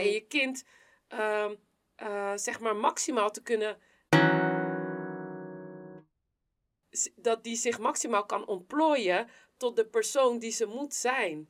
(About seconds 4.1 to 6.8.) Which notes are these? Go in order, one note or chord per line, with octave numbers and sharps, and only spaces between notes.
D#3 E3 F#3 C#4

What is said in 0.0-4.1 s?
En je kind, ehm, eh, zeg maar, maximaal te kunnen.